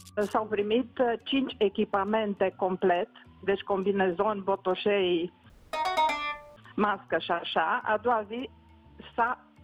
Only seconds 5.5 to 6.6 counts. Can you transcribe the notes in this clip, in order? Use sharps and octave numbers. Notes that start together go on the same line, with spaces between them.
D#4
F#4
D#4
D4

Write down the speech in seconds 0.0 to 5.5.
S-au primit 5 uh, echipamente complet, deci combinezon, botoșei,